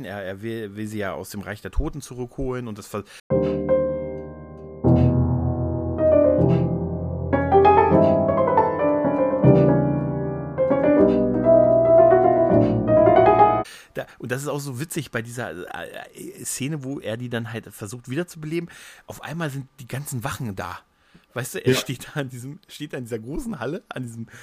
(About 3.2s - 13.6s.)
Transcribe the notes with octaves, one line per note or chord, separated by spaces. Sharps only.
D#2 D3 G3 C5
C5
F1 E2 B2
D#4 D#5
D4 D5
C5
F1 F2 C3 E3
C#4 C#5
G4 G5
G#4 G#5
A4 A5
G2 D#3 G#3 C4 E4
C#5 C#6
C5 C6
B4 B5
A4 A5
D4 D5
C#4 C#5
C5
C5
D#2 C#3 E3 G3 B3 D4 D5
D4 D5
C#4 C#5
C5
C#4 C#5
D4 D5
B1 B2 G3 B3 D#4
D#4 D#5
E4 E5
D#4 D#5
E4 E5
E4 E5
F4 F5
F#4 F#5
F4 F5
E4 E5
A#1 A2 F#3 D4 D5
D#4 D#5
E4 E5
F4 F5
F#4 F#5
G#4 G#5
G#4 G#5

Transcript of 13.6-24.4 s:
da, und das ist auch so witzig bei dieser äh, Szene, wo er die dann halt versucht wiederzubeleben. Auf einmal sind die ganzen Wachen da. Weißt du, er ja. steht da an diesem, steht da in dieser großen Halle, an diesem,